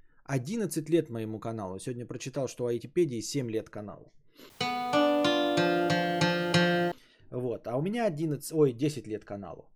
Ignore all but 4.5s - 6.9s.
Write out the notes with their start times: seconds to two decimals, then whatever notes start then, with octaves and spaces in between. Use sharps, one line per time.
4.61 B3
4.93 D4
5.24 F4
5.57 F3
5.90 F3
6.21 F3
6.54 F3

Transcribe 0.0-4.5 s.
11 лет моему каналу. Сегодня прочитал, что у Айтипедии 7 лет каналу.